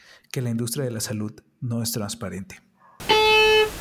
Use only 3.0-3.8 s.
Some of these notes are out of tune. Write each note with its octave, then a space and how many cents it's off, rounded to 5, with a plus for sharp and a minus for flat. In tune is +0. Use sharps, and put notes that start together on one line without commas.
A4 -30